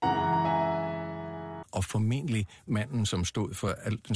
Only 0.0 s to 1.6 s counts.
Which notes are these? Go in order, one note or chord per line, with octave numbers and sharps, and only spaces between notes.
F#2 C#3 E3 G#3 F#5 A#5
A#5
E5 G#5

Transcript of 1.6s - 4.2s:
og formentlig manden, som stod for al den